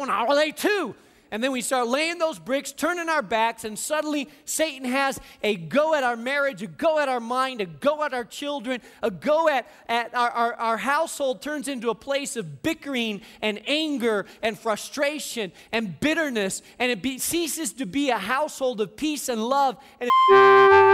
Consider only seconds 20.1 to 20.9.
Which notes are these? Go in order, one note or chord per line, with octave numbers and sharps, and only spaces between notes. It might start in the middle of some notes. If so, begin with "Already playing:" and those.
Already playing: C6
G4
A5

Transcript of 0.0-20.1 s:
one? I'll lay two. And then we start laying those bricks, turning our backs, and suddenly Satan has a go at our marriage, a go at our mind, a go at our children, a go at, at our, our, our household turns into a place of bickering and anger and frustration and bitterness. And it be, ceases to be a household of peace and love, and